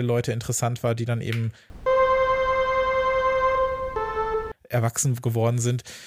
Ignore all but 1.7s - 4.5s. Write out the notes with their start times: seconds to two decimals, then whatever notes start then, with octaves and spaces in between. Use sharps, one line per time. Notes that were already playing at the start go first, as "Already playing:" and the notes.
1.86 C5
3.96 A4